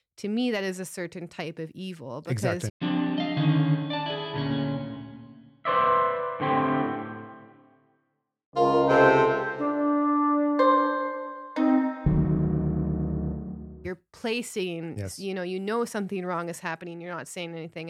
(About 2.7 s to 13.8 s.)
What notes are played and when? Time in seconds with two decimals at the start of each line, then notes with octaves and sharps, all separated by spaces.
2.81 F3 G3 C4 D4
3.18 D#5 F5
3.37 D3 D#3 C#4 D#4
3.90 D5 A5
4.06 E4 G#4
4.33 D2 A#2 C#4
5.65 B4 C5 D5 E5
6.40 A2 D3 C4 G4
8.56 C#2 F4 A#4
8.89 C3 A4 C5
9.59 D4
10.59 C5
11.56 C4 D#4
12.06 D2 D#3 F#3 A3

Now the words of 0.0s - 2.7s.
to me that is a certain type of evil because Exactly.